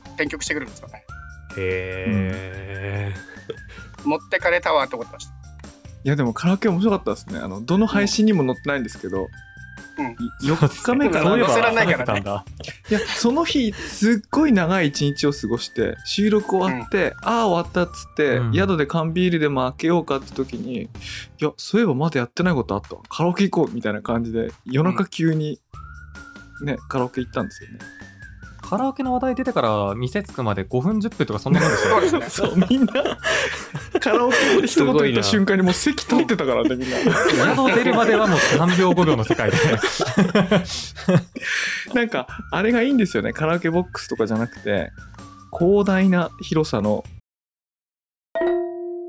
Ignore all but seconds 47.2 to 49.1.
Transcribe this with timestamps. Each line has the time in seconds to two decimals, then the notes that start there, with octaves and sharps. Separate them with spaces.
48.35 E5
48.41 F4
48.47 F5